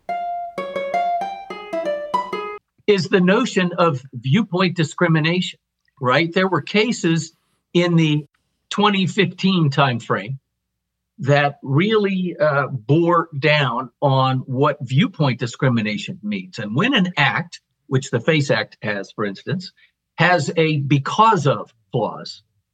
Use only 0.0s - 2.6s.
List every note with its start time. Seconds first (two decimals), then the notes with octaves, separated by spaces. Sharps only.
0.09 F5
0.58 C#5
0.76 C#5
0.94 F5
1.21 G5
1.50 G#4
1.73 E4
1.85 D5
2.14 B5
2.33 G#4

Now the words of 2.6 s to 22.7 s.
Is the notion of viewpoint discrimination, right? There were cases in the 2015 timeframe that really uh, bore down on what viewpoint discrimination means. And when an act, which the FACE Act has, for instance, has a because of clause,